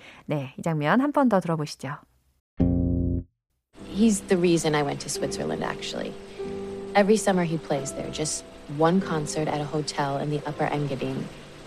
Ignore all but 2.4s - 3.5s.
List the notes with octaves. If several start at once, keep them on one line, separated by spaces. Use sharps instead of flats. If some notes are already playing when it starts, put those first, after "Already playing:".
F1 A#1 F2 C4